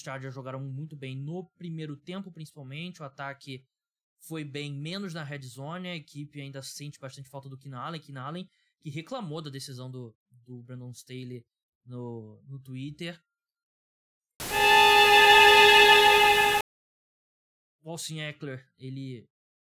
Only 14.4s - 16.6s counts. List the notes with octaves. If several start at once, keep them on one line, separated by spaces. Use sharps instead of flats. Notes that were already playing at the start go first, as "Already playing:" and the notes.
G#4 A5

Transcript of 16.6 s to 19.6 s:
O Austin Eckler, ele